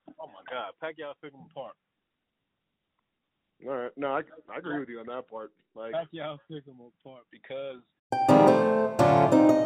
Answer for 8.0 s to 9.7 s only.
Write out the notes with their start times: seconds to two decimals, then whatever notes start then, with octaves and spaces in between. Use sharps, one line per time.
8.12 G5
8.28 D#3 F3 G3 G#3 B3 C4
8.47 A3 C5
8.99 F#2 A2 D3 A3 C#4 F4
9.32 C4 D#4
9.49 D#5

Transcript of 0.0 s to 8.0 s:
Oh my God, Pacquiao took him apart. All right, no, I I agree with you on that part. Like Pacquiao took him apart because